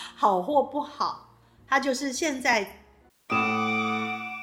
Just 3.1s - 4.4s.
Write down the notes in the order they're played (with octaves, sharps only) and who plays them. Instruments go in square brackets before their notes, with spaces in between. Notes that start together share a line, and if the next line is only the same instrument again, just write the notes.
[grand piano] A2 D#6 [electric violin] F#5 D6 [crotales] D7 E7